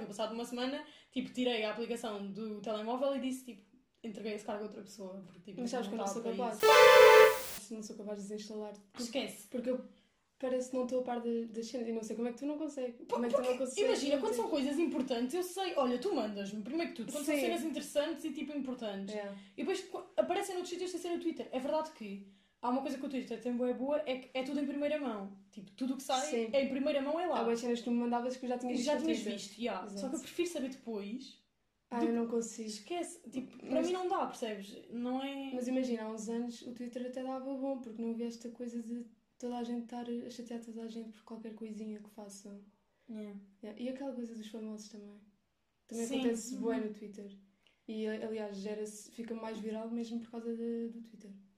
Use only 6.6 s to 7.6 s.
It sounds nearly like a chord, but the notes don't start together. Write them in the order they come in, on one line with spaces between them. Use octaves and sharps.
A4 A5 D5 C5 B4